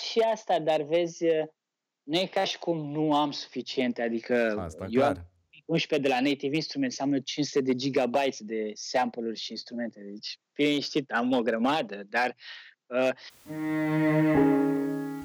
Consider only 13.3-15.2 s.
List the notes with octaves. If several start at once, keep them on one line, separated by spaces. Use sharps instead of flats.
D#3
C#4 G#4